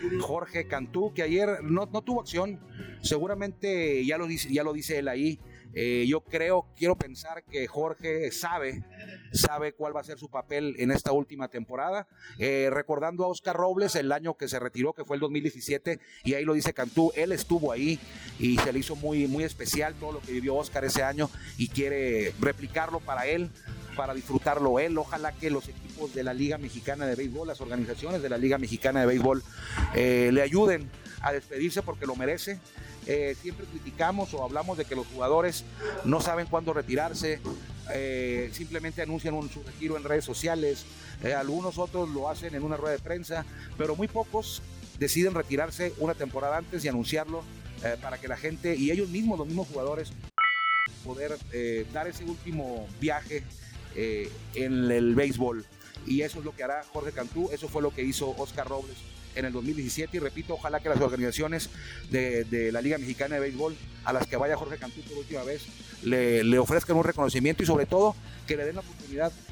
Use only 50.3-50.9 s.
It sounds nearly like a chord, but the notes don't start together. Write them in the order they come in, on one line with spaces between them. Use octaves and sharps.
E6 C#7 B6